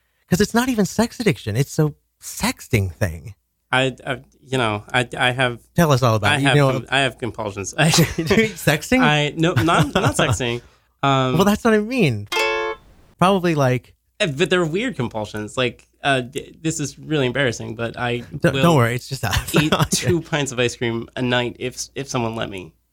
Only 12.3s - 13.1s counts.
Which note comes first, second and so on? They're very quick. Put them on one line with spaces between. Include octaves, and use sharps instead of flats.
F4 A4 C#5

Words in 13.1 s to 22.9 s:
Probably like. eh, but they're weird compulsions. Like uh, d- this is really embarrassing, but I Don't, don't worry, it's just that. eat two pints of ice cream a night if if someone let me.